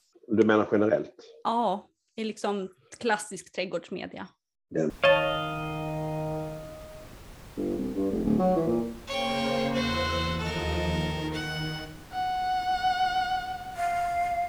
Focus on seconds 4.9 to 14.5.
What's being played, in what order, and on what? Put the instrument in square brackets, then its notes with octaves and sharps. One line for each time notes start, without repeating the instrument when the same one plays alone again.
[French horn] D#3 [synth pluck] C#5 A5 [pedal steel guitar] D#5 F5
[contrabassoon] G1
C2
G2
F1
D1
F#3
E3
A#2
[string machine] C#3 A#3 C5 [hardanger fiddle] C#5 G5
[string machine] E2 E6 F#6 [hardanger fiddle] F#4 C5
[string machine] D#2 F3 D#5 [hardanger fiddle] A4 A#4
[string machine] D#3
[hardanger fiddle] F#5
[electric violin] F#5
[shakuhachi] F5